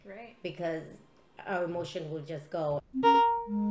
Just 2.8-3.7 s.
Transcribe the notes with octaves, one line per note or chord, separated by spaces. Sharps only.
C4
C#4 A#4
G#3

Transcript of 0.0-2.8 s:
right. Because our emotion will just go,